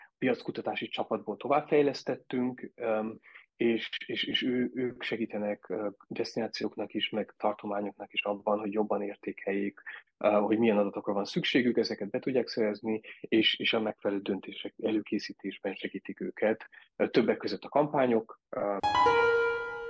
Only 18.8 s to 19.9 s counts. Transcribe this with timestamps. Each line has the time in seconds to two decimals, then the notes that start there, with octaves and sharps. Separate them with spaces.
18.83 G#5
18.95 B5
19.06 A#4